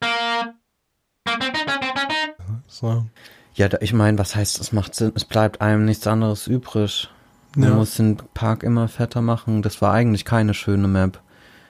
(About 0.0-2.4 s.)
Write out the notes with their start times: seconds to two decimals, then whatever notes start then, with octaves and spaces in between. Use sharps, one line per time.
0.02 A#3
1.27 A#3
1.41 C4
1.54 D#4
1.68 C#4
1.82 C4
1.96 C#4
2.10 D#4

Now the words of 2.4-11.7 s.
Ne? So. Ja, da, ich meine, was heißt, es macht Sinn, es bleibt einem nichts anderes übrig. Man Ja. muss den Park immer fetter machen. Das war eigentlich keine schöne Map.